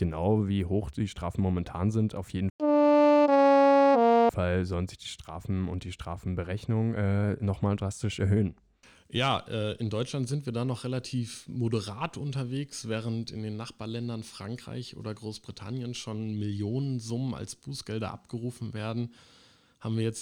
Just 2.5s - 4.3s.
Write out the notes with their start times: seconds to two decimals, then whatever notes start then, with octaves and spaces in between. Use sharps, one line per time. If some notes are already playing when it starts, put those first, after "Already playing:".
2.61 D4
3.28 C#4
3.96 A#3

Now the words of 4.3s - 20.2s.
Fall sollen sich die Strafen und die Strafenberechnung äh, nochmal drastisch erhöhen. Ja, äh, in Deutschland sind wir da noch relativ moderat unterwegs, während in den Nachbarländern Frankreich oder Großbritannien schon Millionensummen als Bußgelder abgerufen werden haben wir jetzt